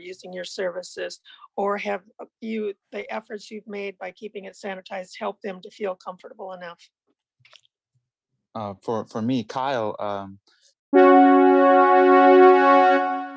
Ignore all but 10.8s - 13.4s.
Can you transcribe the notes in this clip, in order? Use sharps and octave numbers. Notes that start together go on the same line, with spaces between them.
C#4 F#4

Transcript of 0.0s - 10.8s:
using your services? Or have you, the efforts you've made by keeping it sanitized helped them to feel comfortable enough? Uh, for for me, Kyle, um,